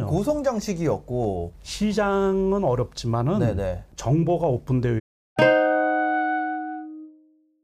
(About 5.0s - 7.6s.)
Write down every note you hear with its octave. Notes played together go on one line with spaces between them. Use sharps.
D#4 C5 F#5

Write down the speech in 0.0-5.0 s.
그럼요. 고성장 시기였고. 시장은 어렵지만은 네네. 정보가 오픈되어